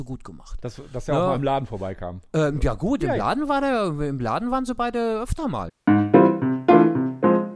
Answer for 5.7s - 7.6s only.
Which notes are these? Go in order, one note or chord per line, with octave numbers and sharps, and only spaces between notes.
G#2
E3 G3 C4 F4
C3
E3 A3 D4 F4
C3
F3 G#3 C4